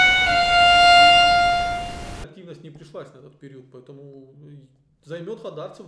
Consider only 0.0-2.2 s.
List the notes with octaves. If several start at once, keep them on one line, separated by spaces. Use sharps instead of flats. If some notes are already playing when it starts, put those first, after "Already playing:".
Already playing: F#5
F5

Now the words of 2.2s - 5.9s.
активность не пришлась на этот период, поэтому займет Хадарцев